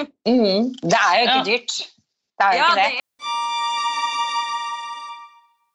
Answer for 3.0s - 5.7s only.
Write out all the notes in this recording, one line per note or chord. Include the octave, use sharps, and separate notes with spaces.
A#5 D6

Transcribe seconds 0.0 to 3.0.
Mm. Det er jo ikke dyrt. Det jo Ja, ikke det det.